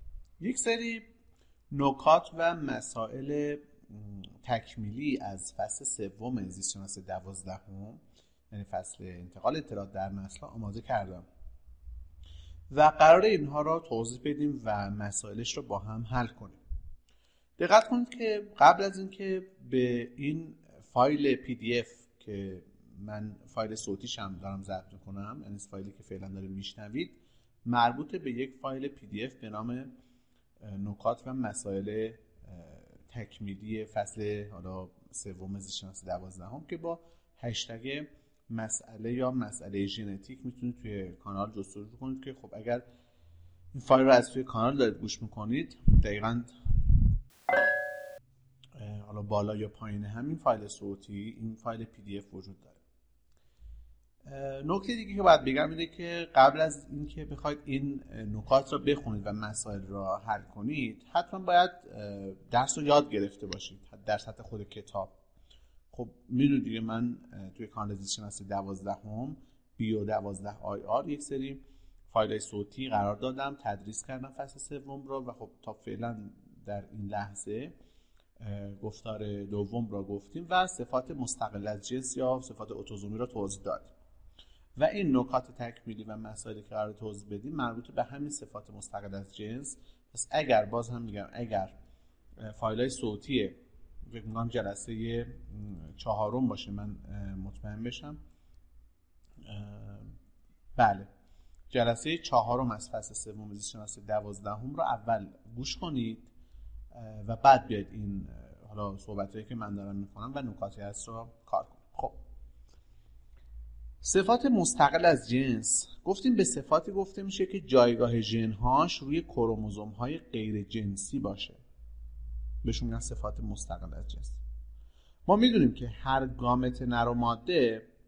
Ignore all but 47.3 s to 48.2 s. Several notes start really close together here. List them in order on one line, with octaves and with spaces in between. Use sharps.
F#5 C#5 D5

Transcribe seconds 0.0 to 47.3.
یک سری نکات و مسائل تکمیلی از فصل سوم زیست دوازدهم یعنی فصل انتقال اطلاعات در نسل آماده کردم. و قرار اینها را توضیح بدیم و مسائلش رو با هم حل کنیم. دقت کنید که قبل از اینکه به این فایل PDF که من فایل صوتیش هم دارم ضبط می‌کنم یعنی فایلی که فعلا داریم میشنوید مربوط به یک فایل PDF به نام نکات و مسائل تکمیلی فصل حالا سوم زیستشناسی دوازدهم که با هشتگ مسئله یا مسئله ژنتیک می‌تونید توی کانال جستجو کنید که خب اگر این فایل رو از توی کانال دارید گوش می‌کنید دقیقا